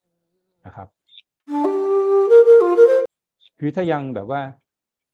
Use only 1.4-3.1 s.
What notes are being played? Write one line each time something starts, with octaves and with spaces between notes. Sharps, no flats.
D4
G4
A#4
A#4
F4
A#4
C5